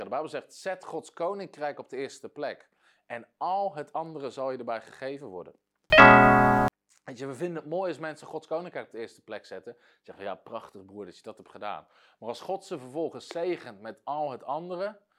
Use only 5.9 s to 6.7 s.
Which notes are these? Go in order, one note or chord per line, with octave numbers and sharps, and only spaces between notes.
D#5
B2 G#3 C#4 E5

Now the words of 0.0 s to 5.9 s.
De Bijbel zegt, zet Gods koninkrijk op de eerste plek. En al het andere zal je erbij gegeven worden.